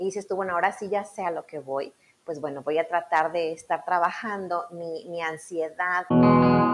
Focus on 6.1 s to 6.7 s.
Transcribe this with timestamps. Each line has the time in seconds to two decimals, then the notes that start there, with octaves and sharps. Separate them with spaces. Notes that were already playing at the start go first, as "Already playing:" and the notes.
Already playing: E2 B2 F#3
6.23 G#3
6.42 G#3